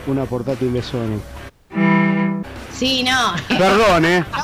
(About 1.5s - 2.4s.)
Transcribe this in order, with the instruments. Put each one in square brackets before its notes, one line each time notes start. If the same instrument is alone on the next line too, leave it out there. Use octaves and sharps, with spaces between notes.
[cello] E3 G3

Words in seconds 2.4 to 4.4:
Sí, no. Perdón, eh.